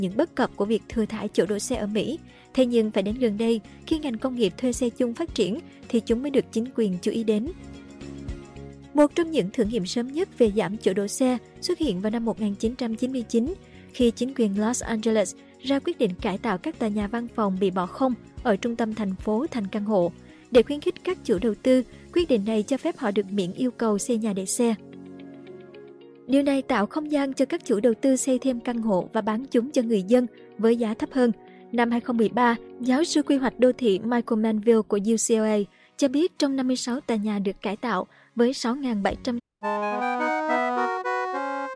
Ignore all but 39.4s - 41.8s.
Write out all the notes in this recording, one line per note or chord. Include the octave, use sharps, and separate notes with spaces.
G#3 A5
G#5
B3
G5
D#4 F#5
B3 E5
F#4 A#4
F#4 B4
C#4 C5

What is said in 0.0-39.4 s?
những bất cập của việc thừa thải chỗ đỗ xe ở Mỹ. Thế nhưng phải đến gần đây, khi ngành công nghiệp thuê xe chung phát triển thì chúng mới được chính quyền chú ý đến. Một trong những thử nghiệm sớm nhất về giảm chỗ đỗ xe xuất hiện vào năm 1999 khi chính quyền Los Angeles ra quyết định cải tạo các tòa nhà văn phòng bị bỏ không ở trung tâm thành phố thành căn hộ. Để khuyến khích các chủ đầu tư, quyết định này cho phép họ được miễn yêu cầu xây nhà để xe. Điều này tạo không gian cho các chủ đầu tư xây thêm căn hộ và bán chúng cho người dân với giá thấp hơn. Năm 2013, giáo sư quy hoạch đô thị Michael Manville của UCLA cho biết trong 56 tòa nhà được cải tạo với 6.700